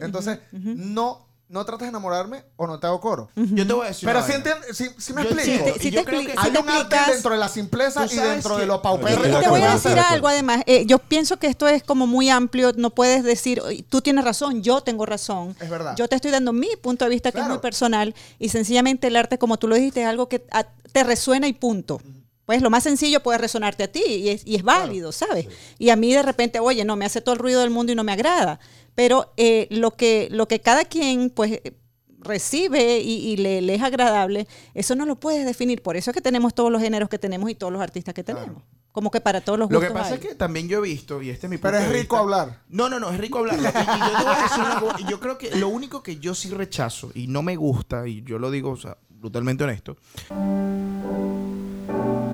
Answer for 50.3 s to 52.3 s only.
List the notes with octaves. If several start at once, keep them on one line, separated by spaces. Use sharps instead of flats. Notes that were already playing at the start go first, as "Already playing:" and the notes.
Already playing: G3 D4 G4 D5
G3 B3 D4 B4
B2 A3 D4 G4 D5